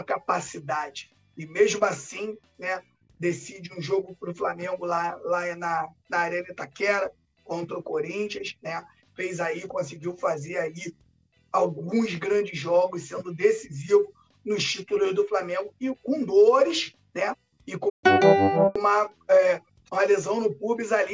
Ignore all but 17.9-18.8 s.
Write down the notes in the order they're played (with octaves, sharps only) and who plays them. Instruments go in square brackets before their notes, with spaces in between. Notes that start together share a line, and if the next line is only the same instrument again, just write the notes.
[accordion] G2 [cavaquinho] F#4
[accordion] E3 G3 [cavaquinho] G4
[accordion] G2
E3 G3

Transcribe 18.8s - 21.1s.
uma, é, uma lesão no pubis ali,